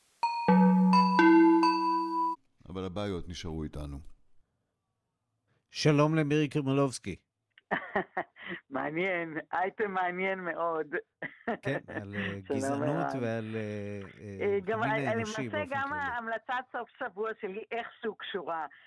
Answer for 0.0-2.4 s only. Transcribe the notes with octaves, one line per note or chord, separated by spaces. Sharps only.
A#5
F#3
B5
E4
B5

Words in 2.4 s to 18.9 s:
אבל הבעיות נשארו איתנו. שלום למירי קרמלובסקי. מעניין, אייטם מעניין מאוד. כן, על גזענות ועל מין אנושי באופן כללי. למעשה גם המלצת סוף שבוע שלי איכשהו קשורה